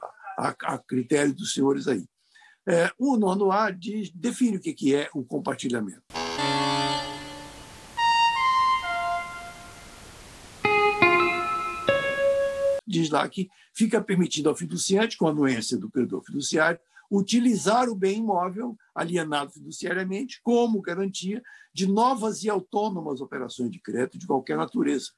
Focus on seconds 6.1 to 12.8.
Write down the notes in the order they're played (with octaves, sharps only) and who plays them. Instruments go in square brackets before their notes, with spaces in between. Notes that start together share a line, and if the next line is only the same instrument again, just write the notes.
[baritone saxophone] E2
[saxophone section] C#3 [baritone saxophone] D4
[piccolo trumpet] A#5
C6
F5
[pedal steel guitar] G#4
F4
E6
C#5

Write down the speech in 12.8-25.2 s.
Diz lá que fica permitido ao fiduciante, com a anuência do credor fiduciário, utilizar o bem imóvel alienado fiduciariamente como garantia de novas e autônomas operações de crédito de qualquer natureza,